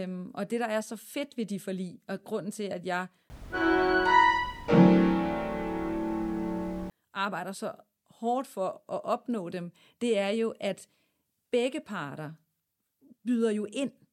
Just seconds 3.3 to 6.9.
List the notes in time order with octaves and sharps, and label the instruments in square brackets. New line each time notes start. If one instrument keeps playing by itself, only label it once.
[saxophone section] F#2 F#3 [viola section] E4 [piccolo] F#6
[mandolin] A#5 [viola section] B5
[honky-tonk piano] E3 F#3 A3 C4 D4 A#4